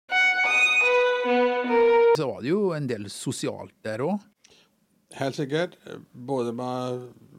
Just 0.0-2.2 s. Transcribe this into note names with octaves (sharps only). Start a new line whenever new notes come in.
F#5
D#6
B4
B3
A#4